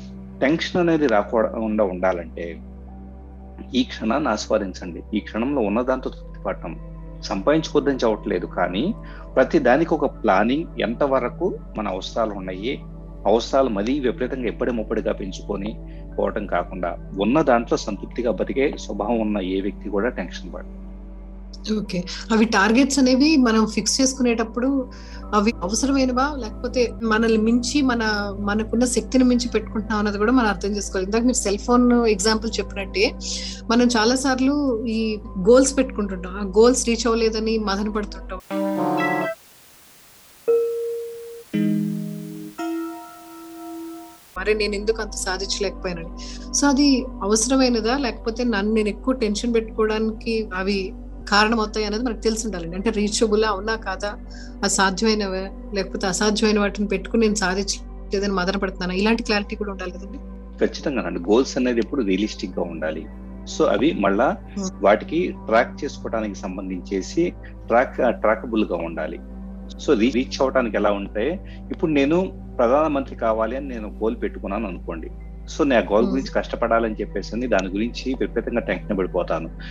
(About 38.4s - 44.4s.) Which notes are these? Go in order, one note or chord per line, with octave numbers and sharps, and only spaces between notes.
G3 D#4
D3 F3 F#3
E6 G#6 B6
E5 G6
A#4
E3 G#3 D#4
E4 F5 A#5 E6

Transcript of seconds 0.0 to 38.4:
టెన్షన్ అనేది రాకుండా ఉండాలంటే ఈ క్షణాన్ని ఆస్వాదించండి. ఈ క్షణంలో ఉన్నదాంతో తృప్తి పడటం. సంపాదించుకోద్దని చెప్పట్లేదు కానీ ప్రతి దానికి ఒక ప్లానింగ్ ఎంత వరకు మన అవసరాలు ఉన్నాయి అవసరాలు మరీ విపరీతంగా ఎప్పటి ముప్పటిగా పెంచుకొని పోవటం కాకుండా ఉన్న దాంట్లో సంతృప్తిగా బతికే స్వభావం ఉన్న ఏ వ్యక్తి కూడా టెన్షన్ పడదు ఓకే. అవి టార్గెట్స్ అనేవి మనం ఫిక్స్ చేసుకునేటప్పుడు అవి అవసరమైనవా? లేకపోతే మనల్ని మించి మన మనకున్న శక్తిని మించి పెట్టుకుంటున్నాం అన్నది కూడా మనం అర్థం చేసుకోవాలి. ఇందాక మీరు సెల్ ఫోన్ ఎగ్జాంపుల్ చెప్పినట్టే మనం చాలా సార్లు ఈ గోల్స్ పెట్టుకుంటుంటాం. ఆ గోల్స్ రీచ్ అవ్వలేదని మదన పడుతుంటాం.